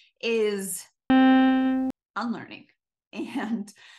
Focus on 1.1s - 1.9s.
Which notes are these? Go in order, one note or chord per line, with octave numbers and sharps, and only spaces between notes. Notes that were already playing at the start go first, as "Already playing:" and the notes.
Already playing: C4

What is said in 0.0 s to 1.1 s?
is